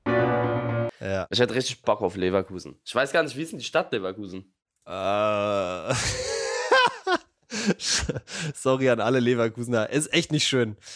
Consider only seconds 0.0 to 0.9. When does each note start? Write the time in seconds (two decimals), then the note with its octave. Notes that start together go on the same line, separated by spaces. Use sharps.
0.06 A#2 A#3 C#4 F#4 B4 D5
0.19 B2
0.31 A#2
0.44 A#2
0.56 A#2
0.69 A#2